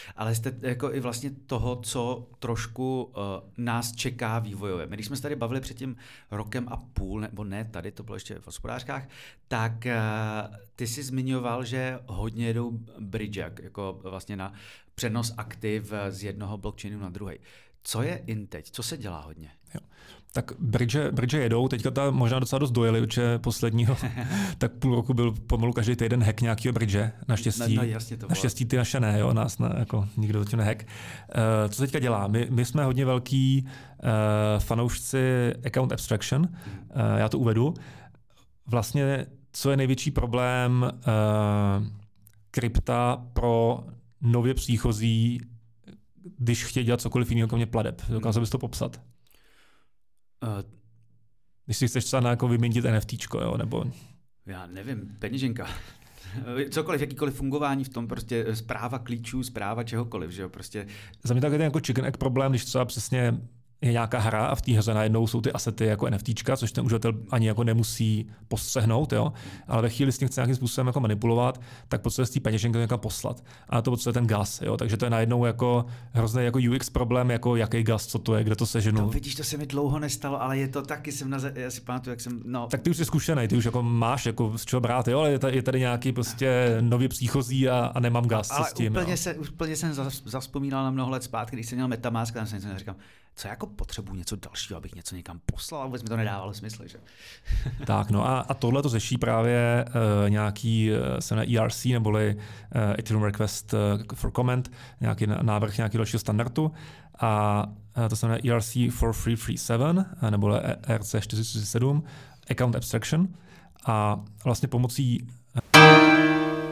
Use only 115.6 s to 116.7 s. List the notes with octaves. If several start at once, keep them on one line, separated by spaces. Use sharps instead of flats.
D#3 E4 D5 G5